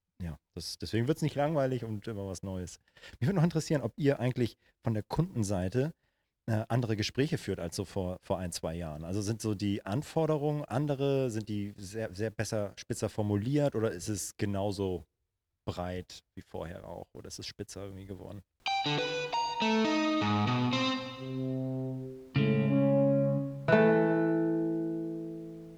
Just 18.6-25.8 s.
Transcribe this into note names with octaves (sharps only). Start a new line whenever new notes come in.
G5
D3
B4
A#5
A3
D#4
G#2
B2
C4
C3
A2 C#3 G#3
C#4
E3 A3